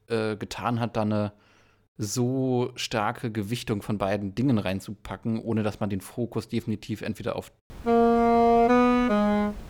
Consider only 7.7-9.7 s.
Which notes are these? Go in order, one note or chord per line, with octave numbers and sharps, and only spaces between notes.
A#3
B3
G#3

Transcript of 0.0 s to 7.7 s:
äh, getan hat, da eine so starke Gewichtung von beiden Dingen reinzupacken, ohne dass man den Fokus definitiv entweder auf